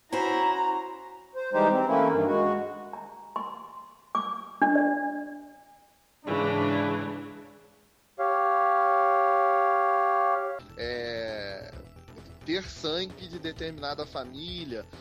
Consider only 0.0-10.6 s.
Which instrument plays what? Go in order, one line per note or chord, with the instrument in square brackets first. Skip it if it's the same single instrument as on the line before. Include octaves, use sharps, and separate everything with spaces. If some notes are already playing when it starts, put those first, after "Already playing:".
[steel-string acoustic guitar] C#4 F#4 C5 [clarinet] E4 [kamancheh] A#5
[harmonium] C5
E3 G3 G#3 D#4 G4 C5
C4
E3 A3 A#3 C#4 E4
G2 D#3
G#3 F#4
[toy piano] A#5
C6
D6
D4
D5
[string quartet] G#2 C#3 E3 [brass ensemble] D4
[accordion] G4 C#5 F5